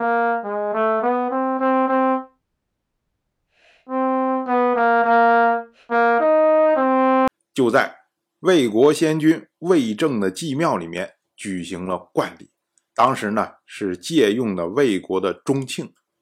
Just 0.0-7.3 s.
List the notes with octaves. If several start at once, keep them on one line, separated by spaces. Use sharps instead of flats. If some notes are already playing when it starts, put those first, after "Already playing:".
Already playing: A#3
G#3
A3
B3
C4
C4
C4
C4
B3
A#3
A#3
A#3
D#4
C4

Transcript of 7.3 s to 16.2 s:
就在魏国先君魏正的祭庙里面举行了冠礼。当时呢，是借用的魏国的中庆，